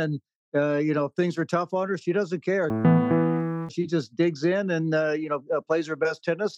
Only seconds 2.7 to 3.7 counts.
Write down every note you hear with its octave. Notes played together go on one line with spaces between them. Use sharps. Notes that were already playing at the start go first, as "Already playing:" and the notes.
Already playing: A2
E3 B3
E3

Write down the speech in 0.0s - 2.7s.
and uh, you know, things are tough on her, she doesn't care.